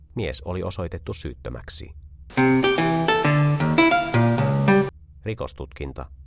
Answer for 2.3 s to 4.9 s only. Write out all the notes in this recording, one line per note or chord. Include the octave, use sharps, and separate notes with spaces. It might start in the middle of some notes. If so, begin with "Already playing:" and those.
C3
G4
E3
A4
D3
D#2
E4
F5
A#2
C#2
G3